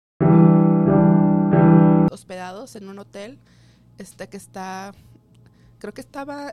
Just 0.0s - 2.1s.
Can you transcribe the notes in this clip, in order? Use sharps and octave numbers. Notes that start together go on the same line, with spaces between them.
E3 G3 D4
E3 G3 D4
E3 G3 D4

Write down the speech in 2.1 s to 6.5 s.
hospedados en un hotel. Este que está. Creo que estaba